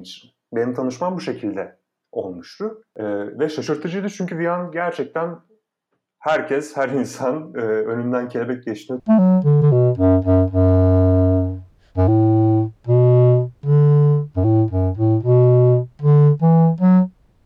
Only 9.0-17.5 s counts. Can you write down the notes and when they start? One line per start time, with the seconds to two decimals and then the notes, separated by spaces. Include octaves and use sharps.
9.09 A3
9.19 F#3
9.45 D3
9.62 D3
9.72 B2
9.98 F#2
10.25 F#2
10.51 F#2
11.97 F#2
12.08 A2
12.87 B2
13.66 D3
14.36 F#2
14.44 A2
14.71 F#2
14.97 A2
15.23 B2
16.02 D3
16.42 E3
16.81 F#3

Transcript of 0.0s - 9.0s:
için. Benim tanışmam bu şekilde olmuştu. E, ve şaşırtıcıydı çünkü Vian gerçekten herkes, her insan e, önünden kelebek geçtiğinde